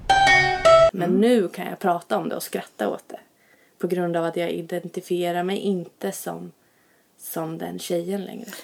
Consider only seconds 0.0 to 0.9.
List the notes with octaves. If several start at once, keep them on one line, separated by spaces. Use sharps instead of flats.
G5
F#4
E5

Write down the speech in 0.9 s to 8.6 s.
Men nu kan jag prata om det och skratta åt det. På grund av att jag identifierar mig inte som, som den tjejen längre.